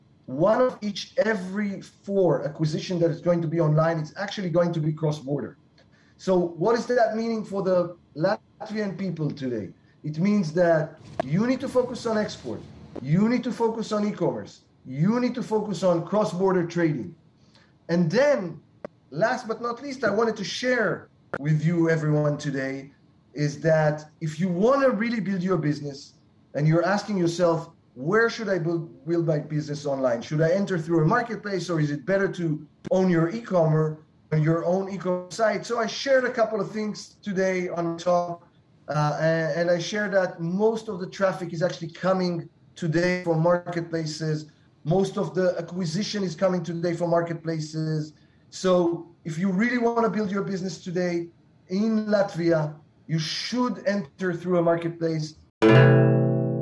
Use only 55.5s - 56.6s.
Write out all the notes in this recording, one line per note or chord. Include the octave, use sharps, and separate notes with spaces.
A2
C3
E3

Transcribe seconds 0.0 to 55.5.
one of each every four acquisition that is going to be online is actually going to be cross-border. So what is that meaning for the Latvian people today? It means that you need to focus on export, you need to focus on e commerce, you need to focus on cross border trading. And then, last but not least, I wanted to share with you, everyone, today is that if you want to really build your business and you're asking yourself, where should I build, build my business online? Should I enter through a marketplace or is it better to own your e commerce? on Your own e-commerce site. So I shared a couple of things today on top uh, and, and, I share that most of the traffic is actually coming today from marketplaces. Most of the acquisition is coming today from marketplaces. So if you really want to build your business today in Latvia, you should enter through a marketplace,